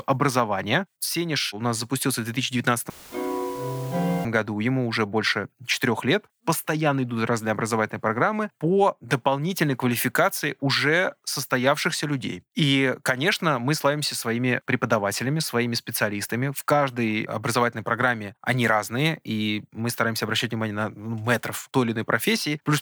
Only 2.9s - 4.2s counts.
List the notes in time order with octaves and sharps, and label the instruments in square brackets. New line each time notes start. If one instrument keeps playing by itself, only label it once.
[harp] C#4 D#4 F4 [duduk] F#4 [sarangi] B4
[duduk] C3
[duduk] D#3 [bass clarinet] F3 [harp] C#4 B4 G5 [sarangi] F5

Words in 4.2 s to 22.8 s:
году, ему уже больше четырех лет. Постоянно идут разные образовательные программы по дополнительной квалификации уже состоявшихся людей. И, конечно, мы славимся своими преподавателями, своими специалистами. В каждой образовательной программе они разные, и мы стараемся обращать внимание на ну, метров той или иной профессии, плюс